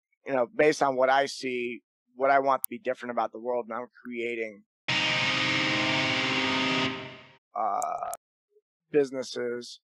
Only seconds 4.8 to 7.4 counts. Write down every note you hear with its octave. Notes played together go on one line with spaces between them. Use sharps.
C3 D#4